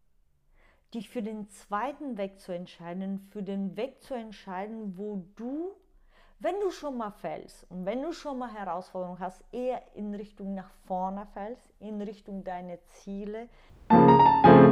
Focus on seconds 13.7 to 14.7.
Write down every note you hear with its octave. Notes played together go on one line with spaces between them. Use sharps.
C#3 F3 A#3 A5
A#5
A#5
A5
C#3 F3 A3 C4 G#5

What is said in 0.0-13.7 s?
dich für den zweiten Weg zu entscheiden, für den Weg zu entscheiden, wo du wenn du schon mal fällst und wenn du schon mal Herausforderungen hast, eher in Richtung nach vorne fällst, in Richtung deine Ziele,